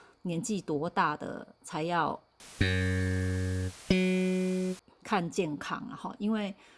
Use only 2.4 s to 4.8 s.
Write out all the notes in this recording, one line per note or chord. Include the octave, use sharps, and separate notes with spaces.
F#2
F#3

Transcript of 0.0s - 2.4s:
年纪多大的才要